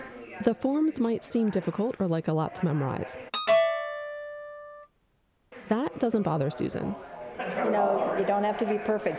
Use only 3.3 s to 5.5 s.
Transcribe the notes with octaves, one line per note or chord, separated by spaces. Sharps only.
D#6
D5 E5 C#6